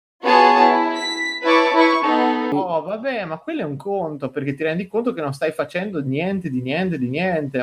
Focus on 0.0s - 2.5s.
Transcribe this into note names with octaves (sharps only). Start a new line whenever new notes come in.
B3 F4 F#4 G#4 C#5 A5
E4
B6
E4 B4 C#5 A5 C#6 D6
E4 B4 C#6
B3 D#4 A4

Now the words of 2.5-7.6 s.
Oh, vabbè, ma quello è un conto perché ti rendi conto che non stai facendo niente di niente di niente.